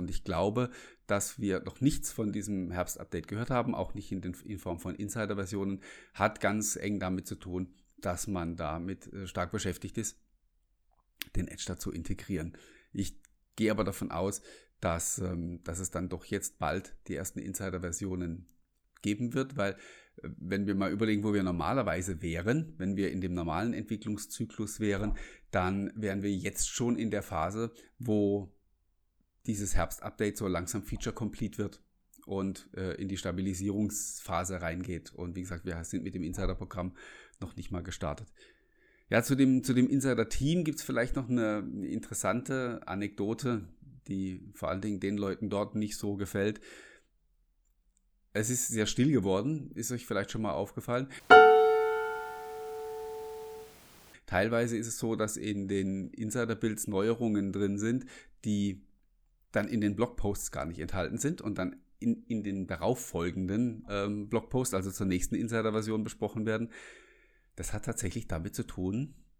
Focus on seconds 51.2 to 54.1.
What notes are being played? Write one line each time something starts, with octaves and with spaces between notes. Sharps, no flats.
A4 F#5 F6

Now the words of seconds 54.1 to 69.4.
Teilweise ist es so, dass in den Insider-Builds Neuerungen drin sind, die dann in den Blogposts gar nicht enthalten sind und dann in, in den darauffolgenden ähm, Blogposts, also zur nächsten Insider-Version besprochen werden. Das hat tatsächlich damit zu tun,